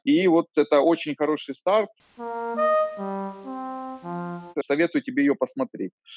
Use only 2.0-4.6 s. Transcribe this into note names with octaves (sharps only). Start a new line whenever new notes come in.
A#3
D#5
G3
C4
F3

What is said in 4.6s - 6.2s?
советую тебе ее посмотреть.